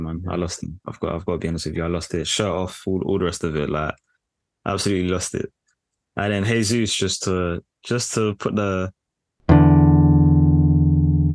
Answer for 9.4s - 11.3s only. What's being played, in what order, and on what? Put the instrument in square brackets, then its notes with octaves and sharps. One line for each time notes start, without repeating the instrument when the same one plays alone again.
[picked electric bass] E2 D3